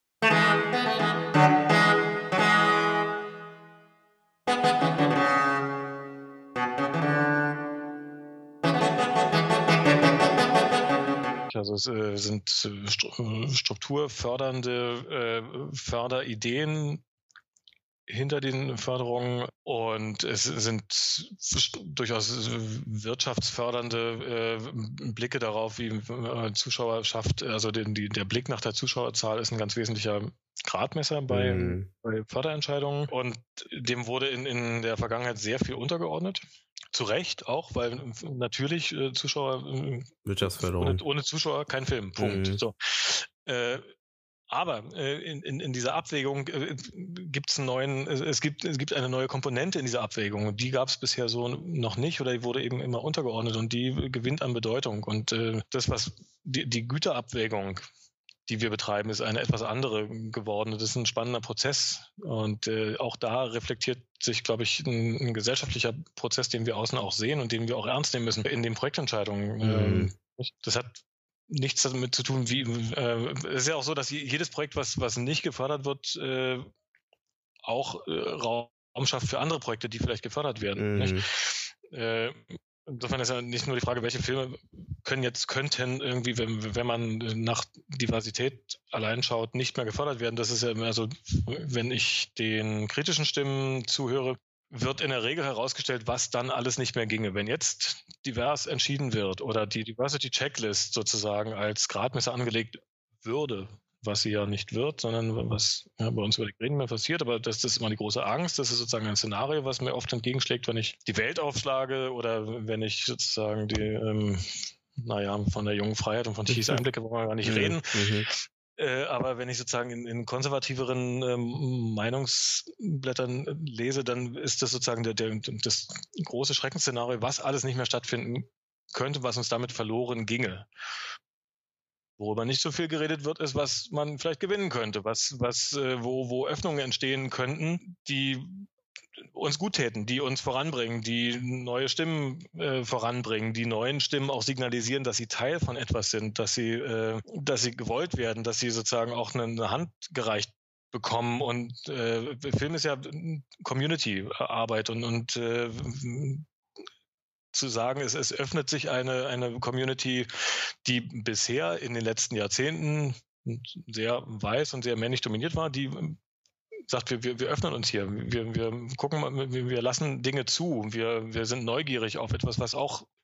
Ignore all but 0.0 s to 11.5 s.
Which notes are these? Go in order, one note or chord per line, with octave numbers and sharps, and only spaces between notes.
A3
E3 G#3
B3
A3
E3 G#3
D3 F#3
E3 G#3
F#3
E3 G#3
G#3 B3
G#3 B3
C#3 E3
D3 F#3
B2
C#3
B2
C#3
E3
D3
C#3 E3
B3
F#3 A3
G#3 B3
F#3 A3
E3 G#3
F#3 A3
E3 G#3
D3 F#3
C#3 E3
F#3 A3
G#3 B3
F#3 A3
G#3 B3
C#3
C#3
B2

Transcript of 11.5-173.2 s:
Also es äh, sind äh, strukturfördernde äh, Förderideen hinter den Förderungen und es sind durchaus wirtschaftsfördernde äh, Blicke darauf, wie äh, Zuschauerschaft, also den, die, der Blick nach der Zuschauerzahl ist ein ganz wesentlicher Gradmesser bei, mhm. bei Förderentscheidungen und dem wurde in, in der Vergangenheit sehr viel untergeordnet. Zu Recht auch, weil natürlich äh, Zuschauer Wirtschaftsförderung. Ohne, ohne Zuschauer kein Film. Punkt. Mhm. So. Äh, aber äh, in, in, in dieser Abwägung äh, gibt es einen neuen, es gibt, es gibt eine neue Komponente in dieser Abwägung. Die gab es bisher so noch nicht oder die wurde eben immer untergeordnet und die gewinnt an Bedeutung. Und äh, das, was die, die Güterabwägung, die wir betreiben, ist eine etwas andere geworden. Das ist ein spannender Prozess. Und äh, auch da reflektiert sich, glaube ich, ein, ein, gesellschaftlicher Prozess, den wir außen auch sehen und den wir auch ernst nehmen müssen in den Projektentscheidungen. Mhm. Ähm, das hat nichts damit zu tun, wie äh, es ist ja auch so, dass jedes Projekt, was, was nicht gefördert wird, äh, auch äh, Raum schafft für andere Projekte, die vielleicht gefördert werden. Mhm. Äh, insofern ist ja nicht nur die Frage, welche Filme können jetzt, könnten irgendwie, wenn, wenn man nach Diversität allein schaut, nicht mehr gefördert werden. Das ist ja immer so, wenn ich den kritischen Stimmen zuhöre, wird in der Regel herausgestellt, was dann alles nicht mehr ginge. Wenn jetzt divers entschieden wird oder die Diversity Checklist sozusagen als Gradmesser angelegt würde, was sie ja nicht wird, sondern was ja, bei uns über die Gremien passiert, aber das, das ist immer die große Angst. Das ist sozusagen ein Szenario, was mir oft entgegenschlägt, wenn ich die Welt aufschlage oder wenn ich sozusagen die, ähm, naja, von der jungen Freiheit und von Tichys Einblicke wollen wir gar nicht mhm. reden. Mhm. Äh, aber wenn ich sozusagen in, in konservativeren ähm, Meinungsblättern lese, dann ist das sozusagen der, der, das große Schreckensszenario, was alles nicht mehr stattfinden könnte, was uns damit verloren ginge. Worüber nicht so viel geredet wird, ist, was man vielleicht gewinnen könnte, was, was, äh, wo, wo Öffnungen entstehen könnten, die uns gut täten, die uns voranbringen, die neue Stimmen äh, voranbringen, die neuen Stimmen auch signalisieren, dass sie Teil von etwas sind, dass sie, äh, dass sie gewollt werden, dass sie sozusagen auch eine, eine Hand gereicht bekommen. Und äh, Film ist ja Community-Arbeit und, und äh, zu sagen, es, es öffnet sich eine, eine Community, die bisher in den letzten Jahrzehnten sehr weiß und sehr männlich dominiert war, die sagt, wir, wir, wir öffnen uns hier, wir, wir gucken wir, wir lassen Dinge zu, wir, wir sind neugierig auf etwas, was auch